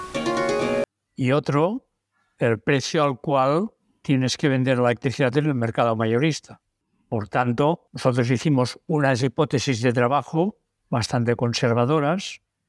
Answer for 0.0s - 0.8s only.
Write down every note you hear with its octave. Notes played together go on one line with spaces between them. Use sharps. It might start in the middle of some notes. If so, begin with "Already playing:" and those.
Already playing: F#4
D#3 A#3 C#4
F4
F#4
G#4
B2 F#3 A#3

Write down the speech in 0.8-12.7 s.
Y otro, el precio al cual tienes que vender la electricidad en el mercado mayorista. Por tanto, nosotros hicimos unas hipótesis de trabajo bastante conservadoras